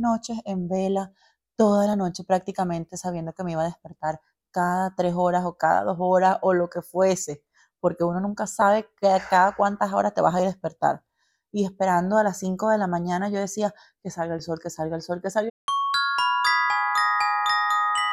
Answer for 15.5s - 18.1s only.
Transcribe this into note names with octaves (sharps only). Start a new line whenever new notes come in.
C#6
F6 G#6
B5
D#6 G#6 B6
G#5
D#6 A#6
G#5
D#6 A#6
D#6
B6 F#7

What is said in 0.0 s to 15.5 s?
noches en vela, toda la noche prácticamente sabiendo que me iba a despertar cada tres horas o cada dos horas o lo que fuese porque uno nunca sabe que cada cuántas horas te vas a ir a despertar. Y esperando a las 5 de la mañana yo decía que salga el sol, que salga el sol, que salga